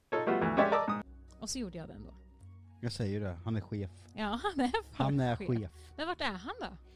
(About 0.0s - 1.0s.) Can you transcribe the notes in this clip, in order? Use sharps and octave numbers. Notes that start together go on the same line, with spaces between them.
D#4 F4 A4 C#5
G3 A3 B3 F4 F#4
D2 E3
G#3 C#4 G4 C#5 D5 E5
A#4 D5 D#5 A5 D6 E6
G#2 D#6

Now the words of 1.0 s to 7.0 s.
Och så gjorde jag det ändå. Jag säger det, han är chef. Ja, han är fan Han är chef. Men vart är han då?